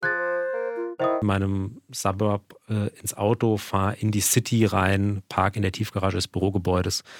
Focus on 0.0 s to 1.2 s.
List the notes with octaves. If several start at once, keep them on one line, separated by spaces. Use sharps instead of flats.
F3 G#4 F#6 G#6 A6
C5
A#3
F4
D#3 E4 C5 E5 D#6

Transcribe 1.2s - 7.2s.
meinem Suburb äh, ins Auto, fahre in die City rein, park in der Tiefgarage des Bürogebäudes